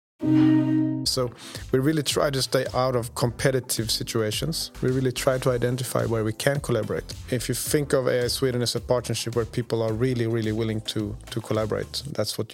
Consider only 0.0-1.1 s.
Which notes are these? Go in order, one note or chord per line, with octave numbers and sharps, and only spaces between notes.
C3 D#4